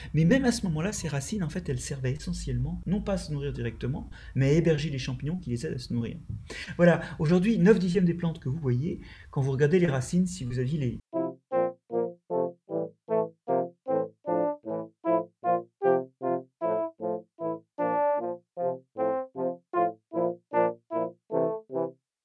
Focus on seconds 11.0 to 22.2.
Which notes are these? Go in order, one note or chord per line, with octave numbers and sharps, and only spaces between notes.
C3 F3 E4
A#2 F3 C4
A#2 F3 A#3
C3 F3 A3
A2 E3 G3
A2 E3 A3
C3 F3 A#3
A2 E3 C4
A2 F3 D4
A2 E3
A2 F3 E4
A#2 F3 F4
C3 F3 G4
C3 F3 F4
A2 F3 E4
A2 F3
A2 E3 E4
A#2 F3 D4
A#2 F3
C3 F3
A2 F3 C4
C3 F3
A2 F3 F4
A#2 F3 E4
A#2 F3 D4
A#2 F3 E4
C3 E3 A3
C3 E3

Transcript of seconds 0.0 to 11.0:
mais même à ce moment-là, ces racines, en fait, elles servaient essentiellement, non pas à se nourrir directement, mais à héberger les champignons qui les aident à se nourrir. Voilà, aujourd'hui, 9 dixièmes des plantes que vous voyez, quand vous regardez les racines, si vous aviez